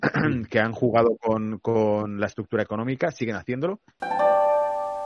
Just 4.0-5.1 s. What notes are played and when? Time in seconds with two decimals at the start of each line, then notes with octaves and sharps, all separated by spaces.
4.02 G5
4.11 A5
4.19 D5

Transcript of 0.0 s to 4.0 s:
que han jugado con, con la estructura económica, siguen haciéndolo.